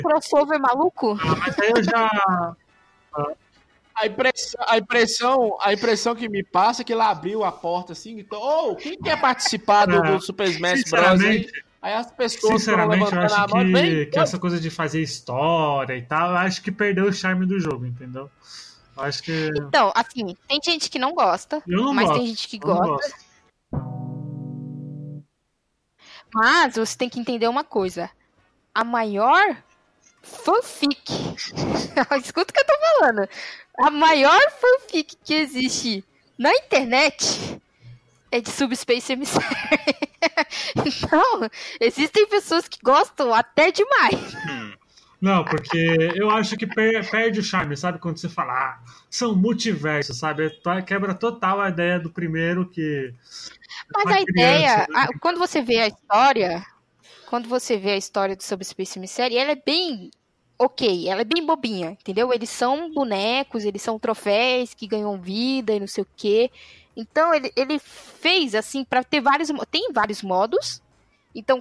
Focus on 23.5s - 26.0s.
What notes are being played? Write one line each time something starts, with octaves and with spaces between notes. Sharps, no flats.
B2 D3 F#3 B3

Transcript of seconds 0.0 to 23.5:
crossover maluco. Ah, mas aí eu já. A impressão, a, impressão, a impressão que me passa é que ele abriu a porta assim e então, ô, quem quer participar do, do Super Smash Bros? Aí, aí as pessoas foram sinceramente eu levantando a acho mão que, vem, que essa coisa de fazer história e tal, eu acho que perdeu o charme do jogo, entendeu? Eu acho que. Então, assim, tem gente que não gosta, Eu não mas gosto. tem gente que gosta.